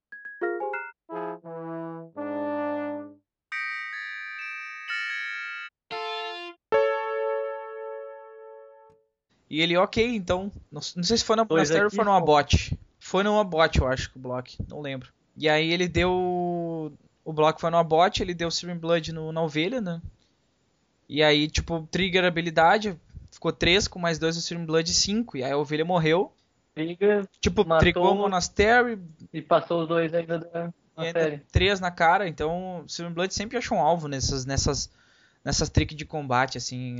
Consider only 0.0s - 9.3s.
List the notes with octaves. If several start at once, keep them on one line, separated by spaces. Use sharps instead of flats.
G#6
G#6
F4 G#4 A#4 F5 F6 A#6
G4 G#4 C5 G#5
A#5 F6 F#6 C7 E7
F3 E4 G#4
E3
G#2 D4
D#6 G6 A#6 B6 C#7 D7
G#6 A6
D7 E7
F6 A6 A#6 C#7 E7 F#7
G#6 C#7
F4 A4
A4 C#5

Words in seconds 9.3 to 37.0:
E ele, ok, então. Não, não sei se foi no Monastery ou foi no Abot. Foi no Abot, eu acho que o bloco, não lembro. E aí ele deu. O bloco foi no Abot, ele deu Searing Blood no, na ovelha, né? E aí, tipo, trigger habilidade, ficou 3 com mais 2 do Serum Blood 5. E aí a ovelha morreu. Liga, tipo, tricou o Monastery. E passou os dois ainda da série. 3 na cara. Então, Serum Blood sempre achou um alvo nessas, nessas, nessas tricks de combate, assim.